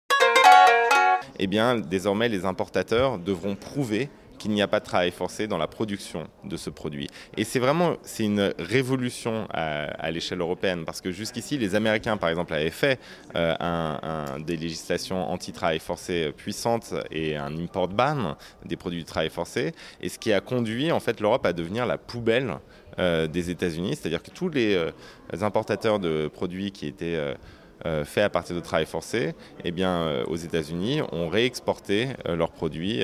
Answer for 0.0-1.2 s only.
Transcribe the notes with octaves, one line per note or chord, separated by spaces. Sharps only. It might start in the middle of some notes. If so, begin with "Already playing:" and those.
C#5
A#3 C5
C5
C#4 F#4
C#5
A#3
C#4 F#4